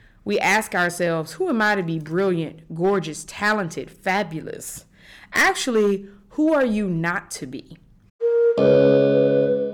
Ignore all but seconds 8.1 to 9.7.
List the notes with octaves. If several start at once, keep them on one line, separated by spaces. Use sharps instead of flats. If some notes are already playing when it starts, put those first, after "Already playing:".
A#4
C#2 B4